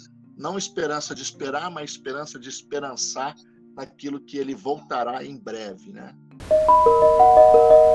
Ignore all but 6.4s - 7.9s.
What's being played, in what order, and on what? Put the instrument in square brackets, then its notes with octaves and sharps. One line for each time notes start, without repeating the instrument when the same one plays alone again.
[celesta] D#5
B5
A#4
D#5
F#5
D#5
A#4
D#5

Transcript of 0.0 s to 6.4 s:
não esperança de esperar, mas esperança de esperançar naquilo que ele voltará em breve, né?